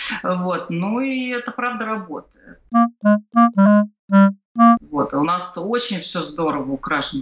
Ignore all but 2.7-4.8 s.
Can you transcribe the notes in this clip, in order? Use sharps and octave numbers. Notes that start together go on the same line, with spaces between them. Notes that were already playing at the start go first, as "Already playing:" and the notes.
A#3
G#3
A#3
G3
G#3
G3
A#3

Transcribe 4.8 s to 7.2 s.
Вот. У нас очень все здорово украшено.